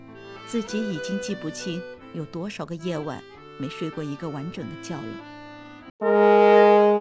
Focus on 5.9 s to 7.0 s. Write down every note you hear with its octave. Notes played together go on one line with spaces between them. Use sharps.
G#3 A#4